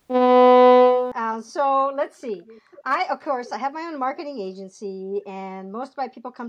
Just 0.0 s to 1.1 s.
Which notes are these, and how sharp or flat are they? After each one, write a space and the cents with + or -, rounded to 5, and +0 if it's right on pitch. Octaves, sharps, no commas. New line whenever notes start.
B3 +25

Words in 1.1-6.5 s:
Uh, so let's see. I, of course, I have my own marketing agency, and most of my people come